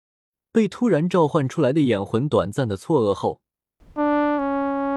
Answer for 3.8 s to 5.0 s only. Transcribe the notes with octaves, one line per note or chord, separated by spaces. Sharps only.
D4
C#4